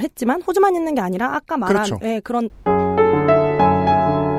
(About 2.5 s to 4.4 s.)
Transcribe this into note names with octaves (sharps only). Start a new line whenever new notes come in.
F#2 G#4
A4
D3
E5
F#2 G#5
G#5
D3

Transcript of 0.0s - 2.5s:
했지만 호주만 있는 게 아니라 아까 말한 그렇죠. 예, 그런